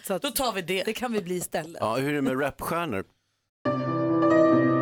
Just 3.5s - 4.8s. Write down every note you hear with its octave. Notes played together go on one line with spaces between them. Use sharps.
C3 D5
E3
E3
D5
E3 D#5
C3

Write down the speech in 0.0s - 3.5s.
Så att Då tar vi det. det kan vi bli istället. Ja, hur är det med rapstjärnor?